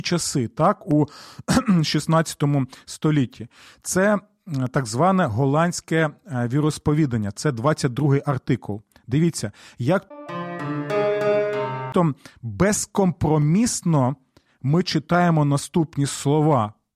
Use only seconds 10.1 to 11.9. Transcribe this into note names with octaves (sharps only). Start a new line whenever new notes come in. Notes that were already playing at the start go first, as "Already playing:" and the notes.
Already playing: D4
F3
D3
G#3
G#3
C3